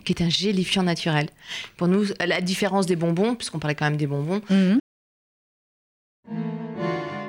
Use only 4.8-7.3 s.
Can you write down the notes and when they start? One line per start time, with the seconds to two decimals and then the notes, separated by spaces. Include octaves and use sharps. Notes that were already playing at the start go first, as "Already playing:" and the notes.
6.27 E3 A3 A#3
6.76 D3 E3 G#3 F4 F#4 D5